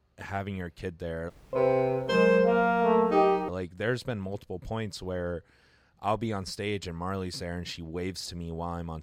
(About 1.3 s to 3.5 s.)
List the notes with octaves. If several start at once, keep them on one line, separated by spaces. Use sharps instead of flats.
C3 B4 C5
F#3 G#3 A#4 C5
A#3 F5
A3
D#4 G4